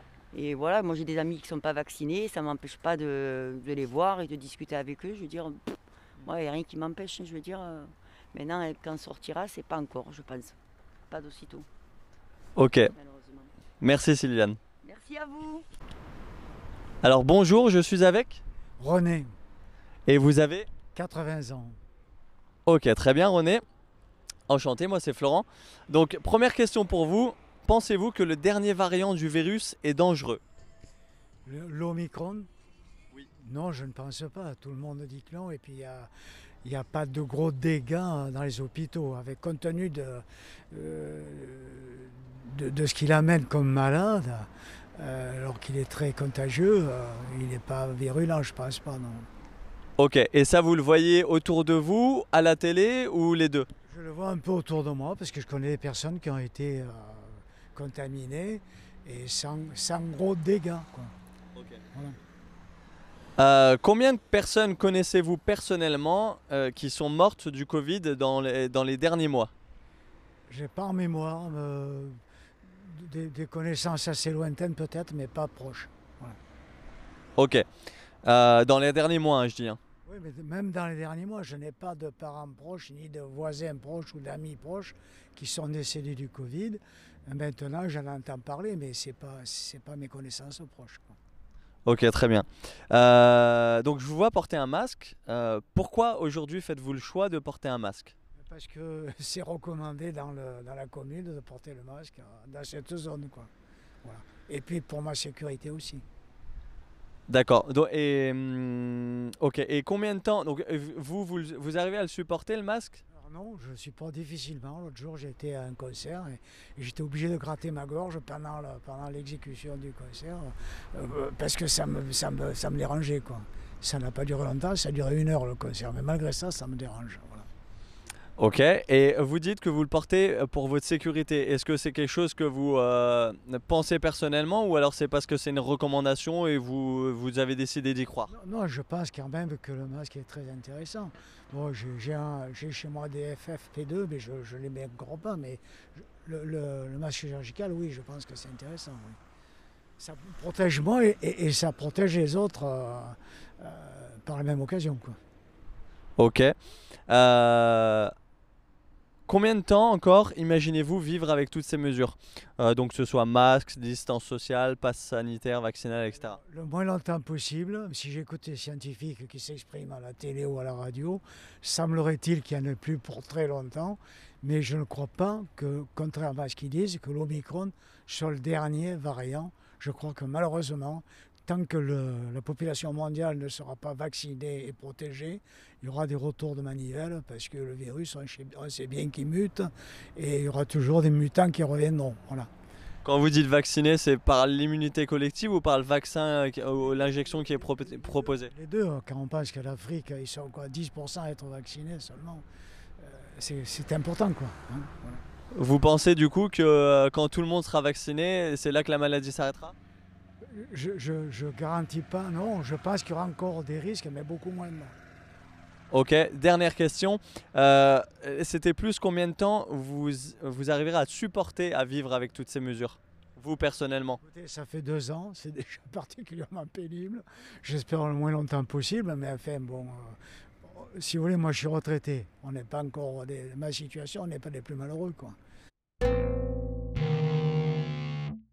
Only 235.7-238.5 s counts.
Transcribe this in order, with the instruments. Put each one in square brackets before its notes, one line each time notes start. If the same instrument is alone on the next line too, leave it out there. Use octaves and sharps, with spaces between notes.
[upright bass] A1 [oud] B3 C4
[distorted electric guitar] D2 [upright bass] B2 [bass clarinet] D#3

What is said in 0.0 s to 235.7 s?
et voilà, moi, j'ai des amis qui ne sont pas vaccinés. Ça ne m'empêche pas de, de les voir et de discuter avec eux. Je veux dire, moi, il n'y a rien qui m'empêche. hein. Je veux dire, euh, maintenant, quand on sortira, c'est pas encore, je pense. Pas d'aussitôt, Ok, malheureusement. merci Sylviane. Merci à vous. Alors bonjour, je suis avec René, et vous avez 80 ans. Ok, très bien René. Enchanté, moi c'est Florent. Donc première question pour vous, pensez-vous que le dernier variant du virus est dangereux? L'Omicron? Oui. Non, je ne pense pas. Tout le monde dit que non. Et puis, il n'y a, il y a pas de gros dégâts dans les hôpitaux. Avec compte tenu de, euh, de, de ce qu'il amène comme malade, euh, alors qu'il est très contagieux, euh, il n'est pas virulent, je pense pas, non. Ok, et ça vous le voyez autour de vous, à la télé ou les deux? Je le vois un peu autour de moi parce que je connais des personnes qui ont été euh, contaminées et sans, sans gros dégâts. quoi. Voilà. Euh, Combien de personnes connaissez-vous personnellement euh, qui sont mortes du Covid dans les, dans les derniers mois? J'ai pas en mémoire euh, des, des connaissances assez lointaines peut-être, mais pas proches. Ok, Euh, dans les derniers mois, hein, je dis. hein. Oui, mais même dans les derniers mois, je n'ai pas de parents proches, ni de voisins proches ou d'amis proches qui sont décédés du Covid. Maintenant, j'en entends parler, mais ce n'est pas, c'est pas mes connaissances proches. quoi. Ok, très bien. Euh, donc je vous vois porter un masque. Euh, pourquoi aujourd'hui faites-vous le choix de porter un masque? Parce que c'est recommandé dans, le, dans la commune de porter le masque euh, dans cette zone. Quoi. Voilà. Et puis pour ma sécurité aussi. D'accord. Et hum, ok. Et combien de temps Donc euh, vous, vous vous arrivez à le supporter le masque? Non, je supporte difficilement. L'autre jour, j'étais à un concert et, j'étais obligé de gratter ma gorge pendant, le- pendant l'exécution du concert euh, parce que ça me, ça me, ça me dérangeait. Quoi. Ça n'a pas duré longtemps, ça a duré une heure le concert, mais malgré ça, ça me dérange. Ok. Et vous dites que vous le portez euh, pour votre sécurité. Est-ce que c'est quelque chose que vous euh, pensez personnellement ou alors c'est parce que c'est une recommandation et vous, vous avez décidé d'y croire? Non, non, je pense quand même que le masque est très intéressant. Bon, j'ai, chez moi des FFP2, mais je ne les mets encore pas. Mais je- le, le- le masque chirurgical, oui, je pense que c'est intéressant. oui. Ça protège moi et, et- et ça protège les autres euh, euh, par la même occasion. Quoi. Ok. Euh, combien de temps encore imaginez-vous vivre avec toutes ces mesures Euh, Donc que ce soit masque, distance sociale, passe sanitaire, vaccinal, etc. Le moins longtemps possible, si j'écoute les scientifiques qui s'expriment à la télé ou à la radio, semblerait-il qu'il n'y en ait plus pour très longtemps, mais je ne crois pas que, contrairement à ce qu'ils disent, que l'Omicron soit le dernier variant. Je crois que malheureusement, tant que le- la population mondiale ne sera pas vaccinée et protégée, il y aura des retours de manivelle parce que le virus, on sait- bien qu'il mute et il y aura toujours des mutants qui reviendront. Voilà. Quand vous dites vacciné, c'est par l'immunité collective ou par le vaccin, euh, ou l'injection qui est propo- proposée? Les deux, hein, quand on pense que l'Afrique, ils sont quoi, 10% à être vaccinés seulement, euh, c'est important quoi. hein, voilà. Vous pensez du coup que euh, quand tout le monde sera vacciné, c'est là que la maladie s'arrêtera? Je, je garantis pas, non, je pense qu'il y aura encore des risques, mais beaucoup moins. Ok, dernière question. Euh, C'était plus combien de temps vous, vous arriverez à supporter à vivre avec toutes ces mesures Vous personnellement? Écoutez, ça fait deux ans, c'est déjà particulièrement pénible. J'espère le moins longtemps possible, mais enfin bon, euh, si vous voulez, moi je suis retraité. On n'est pas encore, des- ma situation, on n'est pas les plus malheureux quoi.